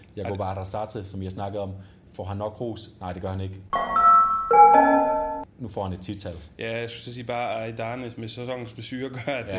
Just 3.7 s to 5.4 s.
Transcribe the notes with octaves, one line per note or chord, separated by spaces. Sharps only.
F5 C#6
E6
A#4 G#5
C#4 D#5 A5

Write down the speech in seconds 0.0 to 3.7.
Jacob Arrasate, som har snakket om, Får han nok ros? Nej, det gør han ikke.